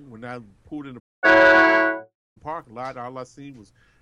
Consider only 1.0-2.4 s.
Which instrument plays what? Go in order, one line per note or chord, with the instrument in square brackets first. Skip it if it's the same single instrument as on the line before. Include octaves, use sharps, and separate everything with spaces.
[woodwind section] A2 F#3 E4 C#5 F#5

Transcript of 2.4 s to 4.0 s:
parking lot, all I seen was